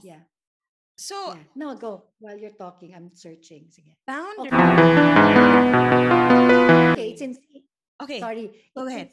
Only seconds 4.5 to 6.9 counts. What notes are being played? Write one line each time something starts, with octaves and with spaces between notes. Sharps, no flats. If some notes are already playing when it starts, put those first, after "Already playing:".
Already playing: E2 C3 B3 E4
F3
E3
D4
G#2
B3
B3
B2
B2
F4
B3
B4
E3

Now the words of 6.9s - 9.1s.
Okay, it's in okay. sorry, go it's ahead.